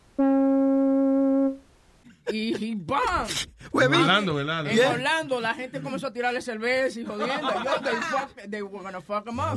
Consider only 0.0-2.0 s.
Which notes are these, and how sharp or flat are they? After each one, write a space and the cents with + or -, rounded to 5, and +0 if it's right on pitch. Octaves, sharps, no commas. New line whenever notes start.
C#4 -35